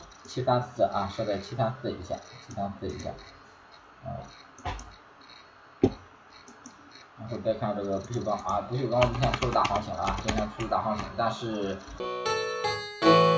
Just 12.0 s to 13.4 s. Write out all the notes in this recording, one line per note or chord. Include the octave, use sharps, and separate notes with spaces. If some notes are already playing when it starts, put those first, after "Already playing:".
Already playing: B2 F#3
A4
G#4
A2 E3 F#4